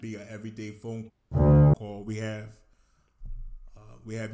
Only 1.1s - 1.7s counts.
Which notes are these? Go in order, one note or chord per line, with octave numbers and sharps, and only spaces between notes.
D2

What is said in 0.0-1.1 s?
be an everyday phone